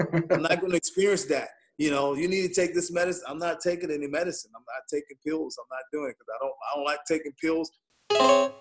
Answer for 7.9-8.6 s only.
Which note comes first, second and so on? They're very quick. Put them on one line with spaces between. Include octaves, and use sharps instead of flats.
G#4 E5 C4 C5 C#5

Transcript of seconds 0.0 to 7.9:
I'm not going to experience that. You know, you need to take this medicine. I'm not taking any medicine. I'm not taking pills. I'm not doing it because I don't. I don't like taking pills.